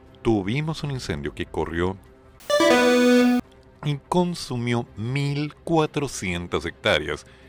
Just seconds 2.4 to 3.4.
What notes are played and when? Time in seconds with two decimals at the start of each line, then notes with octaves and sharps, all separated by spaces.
2.50 D5
2.60 E4
2.70 B3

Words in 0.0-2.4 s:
tuvimos un incendio que corrió